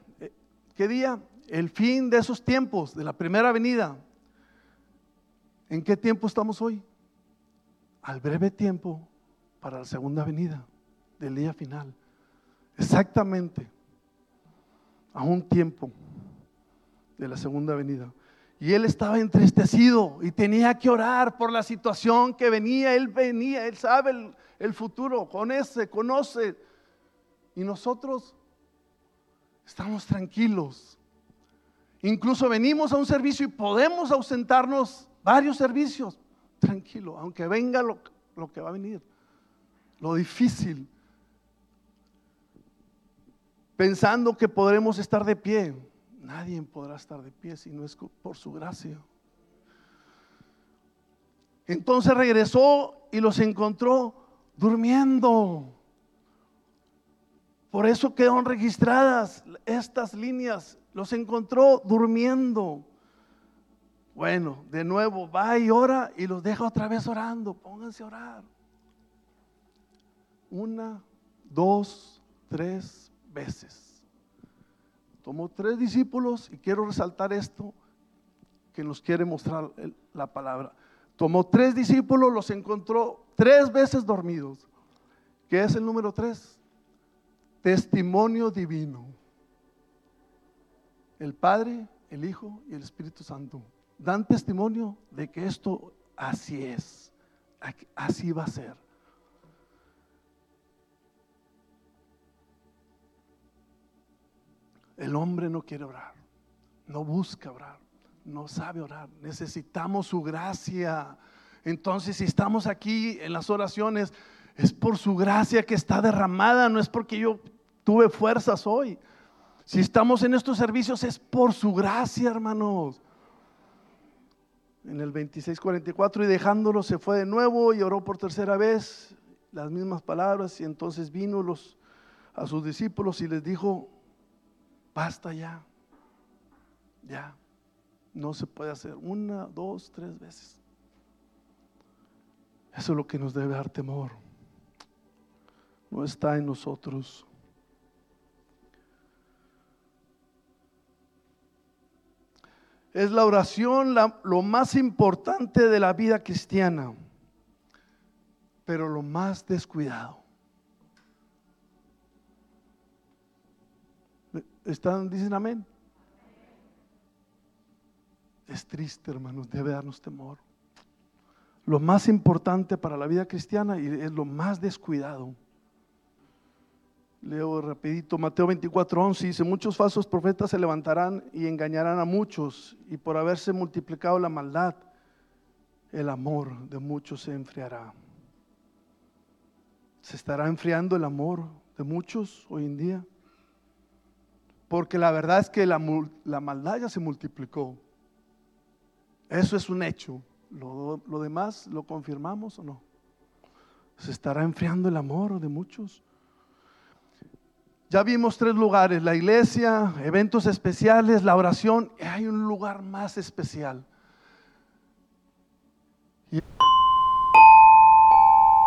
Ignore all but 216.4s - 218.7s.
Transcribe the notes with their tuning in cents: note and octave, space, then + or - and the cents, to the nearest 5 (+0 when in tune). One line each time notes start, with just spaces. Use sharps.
C6 -15
A5 +5
G#5 -45